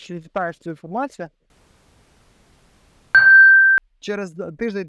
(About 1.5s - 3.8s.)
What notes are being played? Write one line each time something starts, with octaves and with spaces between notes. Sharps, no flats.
G6